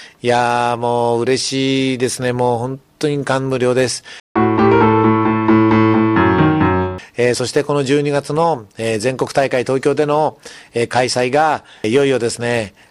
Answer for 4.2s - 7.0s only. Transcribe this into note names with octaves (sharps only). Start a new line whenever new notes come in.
A2 F#4
A2 G4
A#4
A2 A4
A2
A2
A2
A2
A2
F#2
D#3
F#2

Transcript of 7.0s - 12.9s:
えーそしてこの12月の、えー全国大会東京での、えー開催が、いよいよですね、